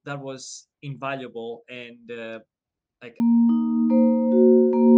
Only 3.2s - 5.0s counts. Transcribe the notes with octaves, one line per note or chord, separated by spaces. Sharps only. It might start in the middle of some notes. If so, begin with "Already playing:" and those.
Already playing: A#3
D#4
A#3 C5
F#4
A#3